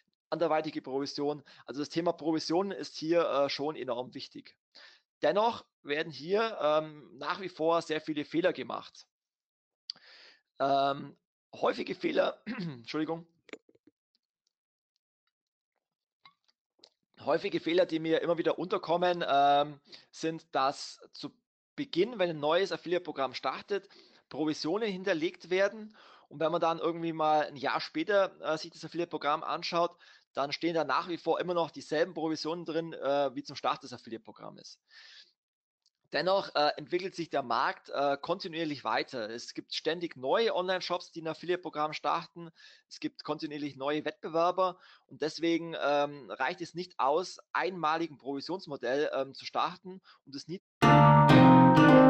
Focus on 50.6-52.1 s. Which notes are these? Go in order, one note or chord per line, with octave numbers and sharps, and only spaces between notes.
D2 A#3 D4
C3 F3 C4 D#4
D#3 D4
C4